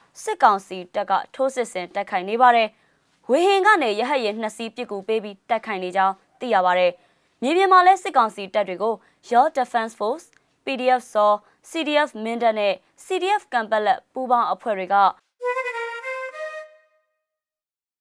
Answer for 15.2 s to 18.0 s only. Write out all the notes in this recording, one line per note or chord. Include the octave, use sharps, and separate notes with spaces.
B4
C5
B4
A#4
C5
D#5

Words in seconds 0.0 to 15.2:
စစ်ကောင်စီတပ်ကထိုးစစ်ဆင်တိုက်ခိုက်နေပါတယ်။ဝေဟင်ကနေရဟတ်ရဲနှစ်စီးပစ်ကူပေးပြီးတိုက်ခိုက်နေကြောင်းသိရပါတယ်။မြေပြင်မှာလည်းစစ်ကောင်စီတပ်တွေကို Your Defense Force, PDF SAW, CDF မင်းတပ်နဲ့ CDF ကံပက်လက်ပူးပေါင်းအဖွဲ့တွေက